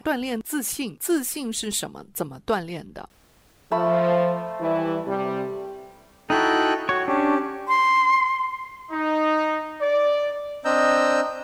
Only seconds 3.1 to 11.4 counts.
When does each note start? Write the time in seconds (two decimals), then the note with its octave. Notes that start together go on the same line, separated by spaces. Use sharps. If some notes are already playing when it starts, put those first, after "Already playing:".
3.71 F3 A3 A5 B5
4.60 E3 G3 E4
5.06 C3 G3
6.30 D#4 E4 F#4 A4 G5 F#6
6.89 F#4 C#5
7.08 C#4 D4 G4
7.68 C6
8.91 D#4
9.81 D5
10.65 C4 D4 D#5 A#5 E6 G6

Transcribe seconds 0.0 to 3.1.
锻炼自信，自信是什么？怎么锻炼的？